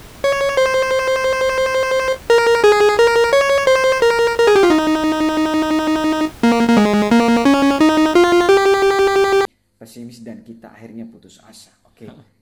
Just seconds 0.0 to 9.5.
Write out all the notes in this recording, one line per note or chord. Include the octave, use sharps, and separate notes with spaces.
C#5
C5
A#4
G#4
A#4
C#5
C5
A#4
A#4
G#4
G4
F4
D#4
A#3
A#3
G#3
A#3
C#4
D#4
F4
G4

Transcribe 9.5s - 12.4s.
pesimis dan kita akhirnya putus asa. Oke, okay.